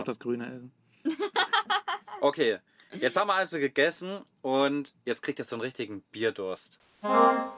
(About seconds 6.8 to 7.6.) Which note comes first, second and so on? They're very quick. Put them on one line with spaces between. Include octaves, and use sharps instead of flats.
G#3 C4 A#3